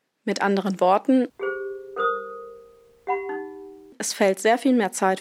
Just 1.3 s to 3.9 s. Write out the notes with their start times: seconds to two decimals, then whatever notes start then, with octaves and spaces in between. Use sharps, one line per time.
1.39 G4 G#4 C5
1.96 A4 A#4 C5 D#6
3.07 G4 F#5 B5
3.29 D#4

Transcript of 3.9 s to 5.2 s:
es fällt sehr viel mehr Zeit